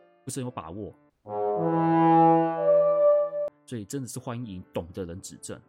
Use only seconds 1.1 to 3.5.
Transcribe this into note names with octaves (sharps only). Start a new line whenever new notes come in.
G#2
E3
D5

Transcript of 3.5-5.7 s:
所以真的是欢迎懂的人指正。